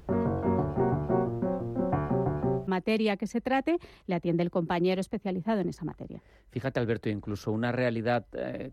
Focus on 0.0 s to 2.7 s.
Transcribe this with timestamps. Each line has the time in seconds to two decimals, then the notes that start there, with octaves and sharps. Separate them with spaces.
0.09 F#2 F#3 A#3
0.25 F#1
0.43 F#2 F#3 A#3
0.58 D2
0.76 C3 F#3 A#3 F#4
0.92 D2
1.09 C3 F#3 A#3 F#4
1.25 A#2
1.42 F#3 C4
1.59 A#2
1.75 F#3 C4
1.92 D2
2.10 C3 F#3
2.26 D2
2.43 C3 F#3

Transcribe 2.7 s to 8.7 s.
materia que se trate, le atiende el compañero especializado en esa materia. Fíjate, Alberto, incluso una realidad eh,